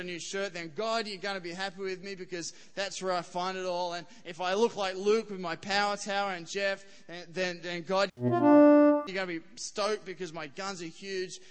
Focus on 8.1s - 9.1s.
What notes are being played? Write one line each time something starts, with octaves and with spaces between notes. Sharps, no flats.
B2
F4
D4